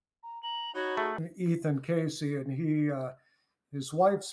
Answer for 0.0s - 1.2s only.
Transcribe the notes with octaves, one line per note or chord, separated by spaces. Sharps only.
A#5
A#5 F#7
D#4 F#4 C#5 B5
A3 G#4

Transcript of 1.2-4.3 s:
Ethan Casey, and he uh, his wife's